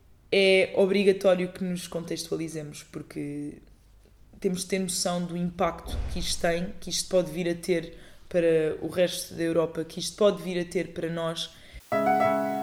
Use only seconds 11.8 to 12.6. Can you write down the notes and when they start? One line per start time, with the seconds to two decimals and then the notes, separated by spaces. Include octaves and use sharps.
11.92 C#3 G#3 E5
12.06 F#5
12.20 C#3 G#3 E5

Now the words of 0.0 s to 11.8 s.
é obrigatório que nos contextualizemos, porque temos de ter noção do impacto que isto tem, que isto pode vir a ter para o resto da Europa, que isto pode vir a ter para nós